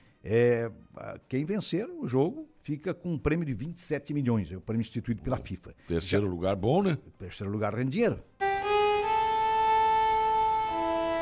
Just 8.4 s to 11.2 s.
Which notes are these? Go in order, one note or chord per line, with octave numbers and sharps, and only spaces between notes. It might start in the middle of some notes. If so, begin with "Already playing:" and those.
Already playing: G4
G#4
A4
E4